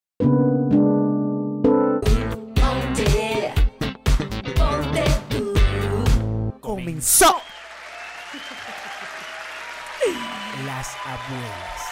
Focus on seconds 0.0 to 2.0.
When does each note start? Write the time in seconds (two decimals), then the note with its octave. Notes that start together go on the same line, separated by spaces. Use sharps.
0.20 C#3 A#3 B3 D4 B4
0.71 G#3 D4
1.64 C4 D4 A4 B4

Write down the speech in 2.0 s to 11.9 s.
ponte, ponte tú. comenzó. Las abuelas.